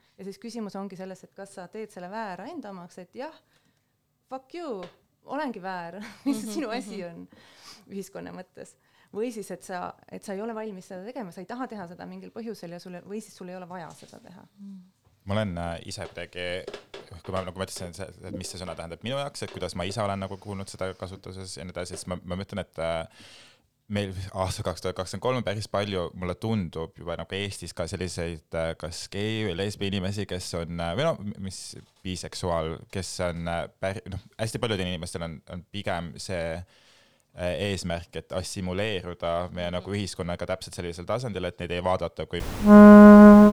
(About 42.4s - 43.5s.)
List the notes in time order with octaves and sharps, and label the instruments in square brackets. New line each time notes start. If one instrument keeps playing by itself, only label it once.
[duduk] G#3